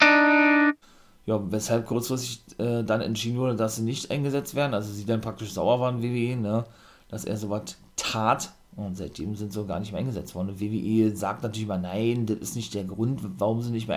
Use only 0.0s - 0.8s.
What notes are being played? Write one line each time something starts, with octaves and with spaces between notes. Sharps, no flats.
D4 D#4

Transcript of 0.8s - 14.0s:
ja, weshalb kurzfristig äh, dann entschieden wurde, dass sie nicht eingesetzt werden, also sie dann praktisch sauer waren, WWE, ne, dass er sowas tat und seitdem sind sie gar nicht mehr eingesetzt worden. Und WWE sagt natürlich immer, nein, das ist nicht der Grund, warum sie nicht mehr